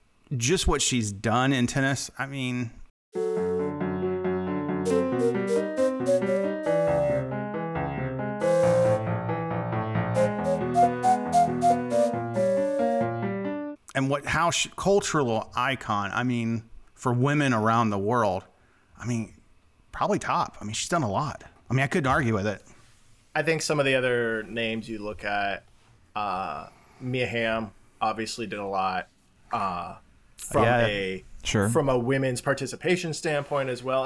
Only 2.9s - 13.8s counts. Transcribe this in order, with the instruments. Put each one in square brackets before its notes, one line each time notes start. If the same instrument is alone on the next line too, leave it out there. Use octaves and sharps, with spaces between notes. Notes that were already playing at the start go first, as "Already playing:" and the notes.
[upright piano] F#3 [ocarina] A4
[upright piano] F#2
D3
F#2
F#3
F#2
D3
F#2
[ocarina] A#4
[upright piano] C4 [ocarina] A4
[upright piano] B2
[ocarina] A#4
[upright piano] G3
[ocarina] A#4
[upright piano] D#4
[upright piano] C4 [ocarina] C5
[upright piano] B2
[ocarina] C#5
[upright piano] G3
[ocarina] C#5
D5
[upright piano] D#4
[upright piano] E3 [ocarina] D5
[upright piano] C#2
C3
G#3
E3
C#2
C3
G#3
[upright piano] E3 [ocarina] C5
[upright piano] A#1
A2
A#1
E3
A#1
A2
A#1
[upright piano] G#3 [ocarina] C5
[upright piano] E2
[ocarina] C#5
[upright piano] B2
[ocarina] F5
[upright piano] B3
[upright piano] G#3 [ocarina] F#5
[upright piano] E2
[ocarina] F5
[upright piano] B2
[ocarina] F5
[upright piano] B3
[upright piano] A#3 [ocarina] D5
[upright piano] A#2
[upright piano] G3 [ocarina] C#5
[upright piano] D4
A#3
A#2
G3
D4